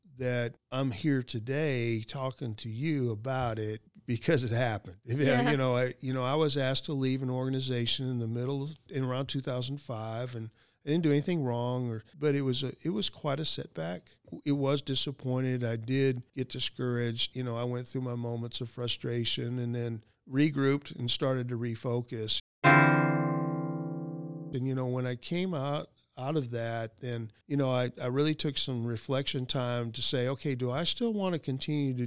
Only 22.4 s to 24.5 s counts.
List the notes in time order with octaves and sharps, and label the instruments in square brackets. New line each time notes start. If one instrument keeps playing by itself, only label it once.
[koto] D3 E3 C4 F4 C5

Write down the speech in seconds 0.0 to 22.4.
that I'm here today talking to you about it because it happened. Yeah. You know, I you know I was asked to leave an organization in the middle of, in around 2005 and I didn't do anything wrong, or but it was a it was quite a setback. It was disappointed. I did get discouraged. You know, I went through my moments of frustration, and then regrouped and started to refocus.